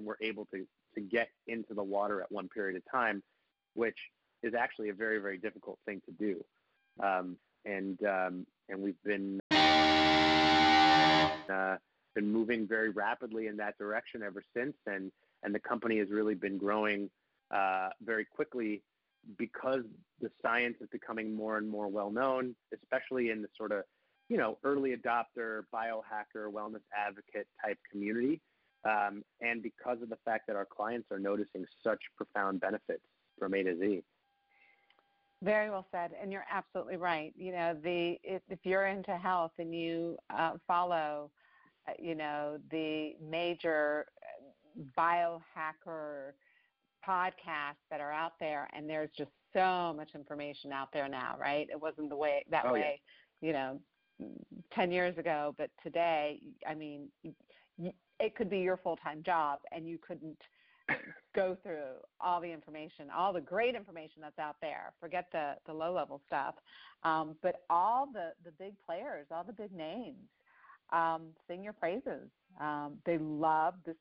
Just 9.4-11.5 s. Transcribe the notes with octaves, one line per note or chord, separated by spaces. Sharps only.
D#4 G4